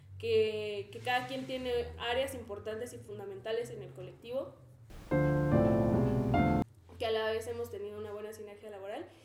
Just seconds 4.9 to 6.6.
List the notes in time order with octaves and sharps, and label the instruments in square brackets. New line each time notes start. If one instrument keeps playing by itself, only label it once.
[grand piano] D2 D3 F3 C5
B1 A2 F3 A3 C4 D5
C2 B2 G#3
E2 D3 F3 A3 F5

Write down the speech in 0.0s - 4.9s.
que, que cada quien tiene áreas importantes y fundamentales en el colectivo,